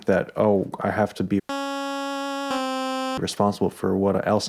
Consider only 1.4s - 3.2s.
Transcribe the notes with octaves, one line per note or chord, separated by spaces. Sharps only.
C#4
C4